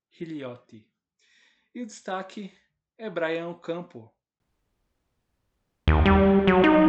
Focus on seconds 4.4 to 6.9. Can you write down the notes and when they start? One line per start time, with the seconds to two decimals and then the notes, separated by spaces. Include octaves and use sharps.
5.88 D#2
6.06 G3
6.47 F#3
6.64 D#4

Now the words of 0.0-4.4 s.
Hiliotti. E o destaque é Brian Campo.